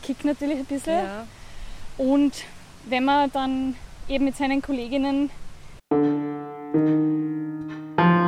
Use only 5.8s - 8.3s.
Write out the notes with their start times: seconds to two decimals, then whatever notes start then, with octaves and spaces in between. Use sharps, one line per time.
5.91 D3
6.74 D#3
7.98 F3